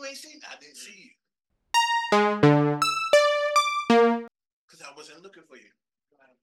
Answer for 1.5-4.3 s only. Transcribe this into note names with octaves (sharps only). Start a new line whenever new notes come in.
A#5
G#3
D3
E6
D5
D6
A#3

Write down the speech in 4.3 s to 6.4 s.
because I wasn't looking for you.